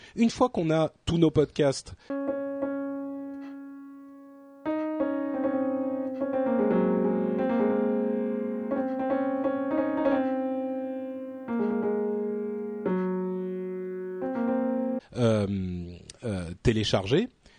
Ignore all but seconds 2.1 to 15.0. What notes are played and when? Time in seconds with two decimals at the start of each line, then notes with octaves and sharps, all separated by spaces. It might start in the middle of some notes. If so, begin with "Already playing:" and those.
Already playing: C#4
2.28 C#4
2.62 C#4
4.66 D#4
5.00 C#4
5.34 C4
5.44 C#4
5.53 C4
6.21 C#4
6.33 C4
6.46 A#3
6.59 G#3
6.71 F#3
7.04 G#3
7.38 C4
7.49 A#3
7.60 G#3
7.70 A#3
8.71 C#4
8.76 C4
8.99 C4
9.10 C#4
9.44 C#4
9.71 D#4
9.78 C#4
9.97 D#4
10.05 C#4
10.11 C4
11.48 A#3
11.59 G#3
11.70 A#3
11.83 G#3
12.86 F#3
14.22 C4
14.35 A#3
14.48 C4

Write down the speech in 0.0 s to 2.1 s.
une fois qu'on a tous nos podcasts